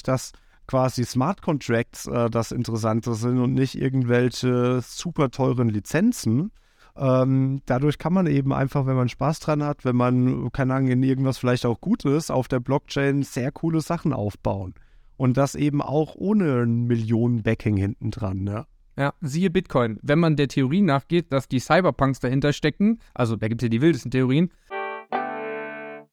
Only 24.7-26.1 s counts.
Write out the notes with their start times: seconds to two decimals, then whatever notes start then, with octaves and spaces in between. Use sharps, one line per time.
24.71 A3 D4 G4
25.12 D3 A3 B3 G4